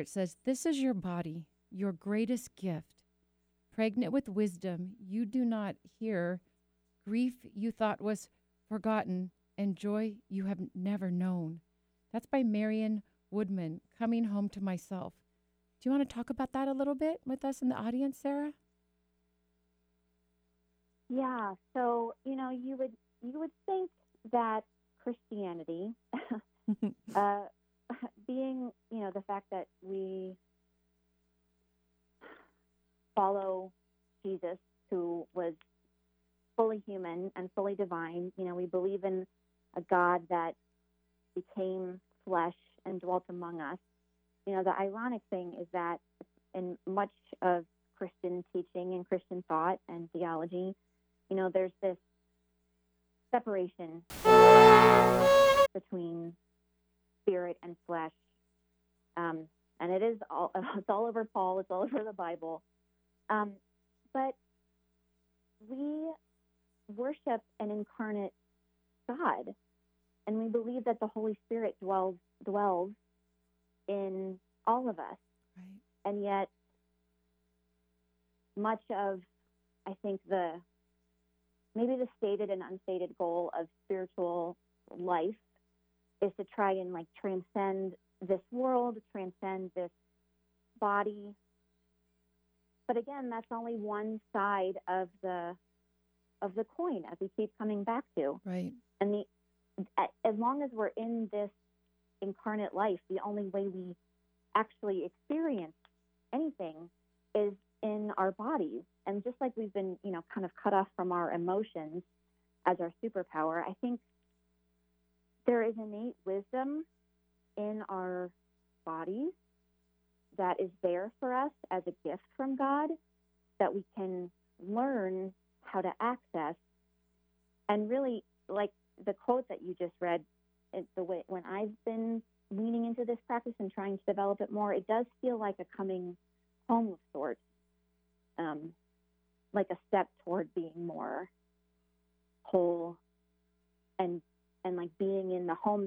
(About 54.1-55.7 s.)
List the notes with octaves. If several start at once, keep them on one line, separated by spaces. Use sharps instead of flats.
B2 F#3 A4
C#5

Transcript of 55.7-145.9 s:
between spirit and flesh. Um, and it is all, it's all over Paul, it's all over the Bible. Um, but we worship an incarnate God, and we believe that the Holy Spirit dwells dwells in all of us. Right. And yet, much of I think the maybe the stated and unstated goal of spiritual life is to try and like transcend this world, transcend this body. But again, that's only one side of the of the coin, as we keep coming back to. Right. And the as long as we're in this incarnate life, the only way we actually experience anything is in our bodies. And just like we've been, you know, kind of cut off from our emotions as our superpower, I think there is innate wisdom in our bodies that is there for us as a gift from God that we can learn how to access. And really, like the quote that you just read, it, the way when I've been leaning into this practice and trying to develop it more, it does feel like a coming home of sorts um, like a step toward being more whole and and like being in the home